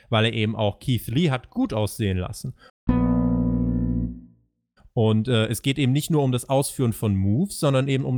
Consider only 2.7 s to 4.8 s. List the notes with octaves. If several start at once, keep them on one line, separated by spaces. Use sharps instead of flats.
A#1 B3